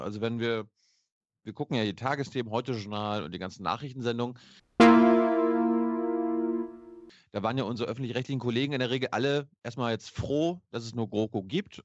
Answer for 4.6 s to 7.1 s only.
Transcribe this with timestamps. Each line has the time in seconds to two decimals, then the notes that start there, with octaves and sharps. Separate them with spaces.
4.80 A#3 E4 F4